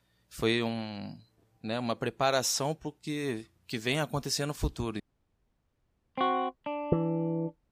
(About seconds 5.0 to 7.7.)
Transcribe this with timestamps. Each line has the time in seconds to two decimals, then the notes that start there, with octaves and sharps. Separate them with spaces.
6.18 C4 F#4
6.66 D4
6.92 E3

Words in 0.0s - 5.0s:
foi um, né, uma preparação para o que, que vem acontecer no futuro.